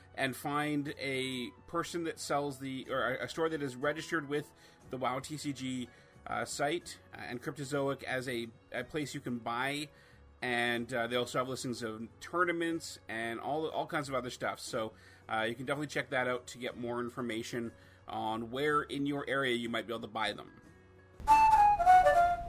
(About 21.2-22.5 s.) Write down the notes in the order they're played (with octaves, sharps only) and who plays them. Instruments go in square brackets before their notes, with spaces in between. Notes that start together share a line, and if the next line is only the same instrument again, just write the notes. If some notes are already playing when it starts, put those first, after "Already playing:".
[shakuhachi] A5
A5
G#5
F5
F#5
D5
F5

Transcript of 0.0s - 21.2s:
and find a person that sells the or a store that is registered with the WoW TCG uh, site uh, and Cryptozoic as a, a place you can buy. And uh, they also have listings of tournaments and all all kinds of other stuff. So uh, you can definitely check that out to get more information on where in your area you might be able to buy them.